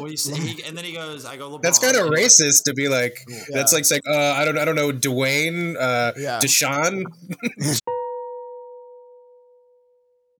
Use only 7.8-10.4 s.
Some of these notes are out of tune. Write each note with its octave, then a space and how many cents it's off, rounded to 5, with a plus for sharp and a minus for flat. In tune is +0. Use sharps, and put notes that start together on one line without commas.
B4 +0 A#5 +10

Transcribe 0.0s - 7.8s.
Well, he's- he- and then he goes, I go, LeBron. That's kind of And he goes, racist to be like. That's like saying, uh, I don't, I don't know, Dwayne, uh, Yeah. Deshaun.